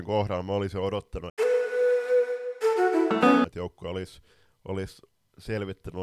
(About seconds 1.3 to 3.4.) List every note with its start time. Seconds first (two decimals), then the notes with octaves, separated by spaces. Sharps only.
1.38 A4
1.43 B4
2.62 A4
2.77 F#4
2.93 E4
3.11 A3
3.22 B3 C#4